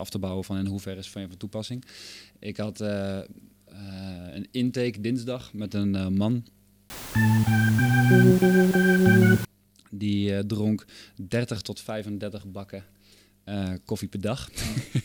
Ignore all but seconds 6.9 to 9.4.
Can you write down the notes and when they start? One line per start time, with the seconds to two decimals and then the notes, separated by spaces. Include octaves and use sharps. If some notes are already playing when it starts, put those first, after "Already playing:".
7.15 A2 A5
7.46 A2 G5
7.78 B2 G5
8.11 F#3
8.42 F#3 G5
8.74 F#3 G5
9.06 A2 G5
9.22 F#5